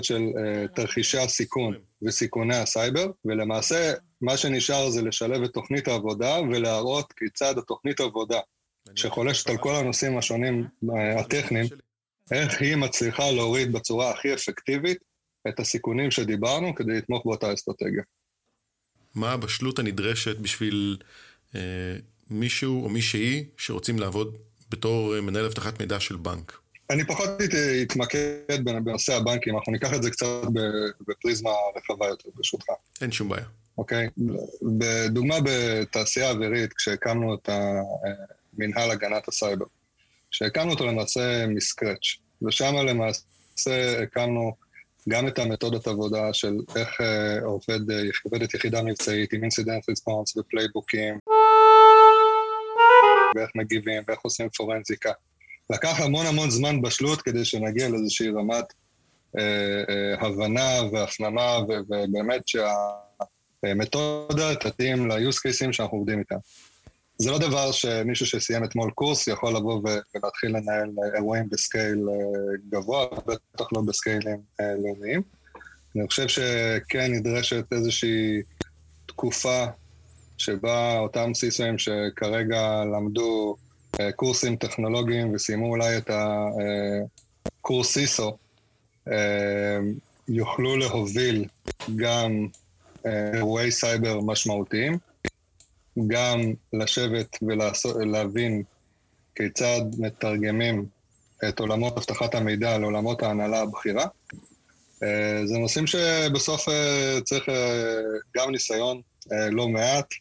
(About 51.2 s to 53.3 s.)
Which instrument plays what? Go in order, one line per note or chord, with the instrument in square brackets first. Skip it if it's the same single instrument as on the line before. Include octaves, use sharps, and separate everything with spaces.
[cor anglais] A4
A#4
B4
G#4
G4